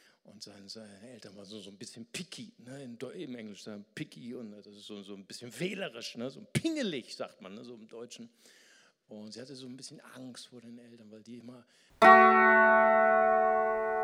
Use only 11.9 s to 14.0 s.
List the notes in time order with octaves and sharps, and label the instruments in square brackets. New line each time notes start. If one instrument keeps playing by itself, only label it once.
[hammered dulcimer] A3 F#4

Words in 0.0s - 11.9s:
und seine, seine Eltern waren so, so ein bisschen picky, ne? In, im Englisch sagen picky und das ist so, so ein bisschen wählerisch, ne? so pingelig, sagt man, ne? so im Deutschen. Und sie hatte so ein bisschen Angst vor den Eltern, weil die immer